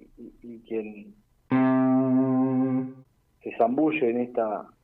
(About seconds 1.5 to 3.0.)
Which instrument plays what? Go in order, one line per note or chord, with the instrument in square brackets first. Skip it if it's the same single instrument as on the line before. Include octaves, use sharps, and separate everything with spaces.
[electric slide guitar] C3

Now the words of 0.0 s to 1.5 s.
y, quien